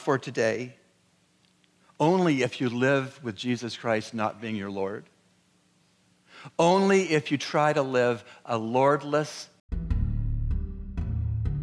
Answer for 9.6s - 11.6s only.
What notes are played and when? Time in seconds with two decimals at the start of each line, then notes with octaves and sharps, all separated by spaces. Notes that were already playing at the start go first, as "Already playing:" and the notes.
9.72 E3
9.90 D1
10.51 G3
10.97 D#2 A2
11.45 D3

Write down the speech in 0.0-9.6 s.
for today? Only if you live with Jesus Christ not being your Lord. Only if you try to live a Lordless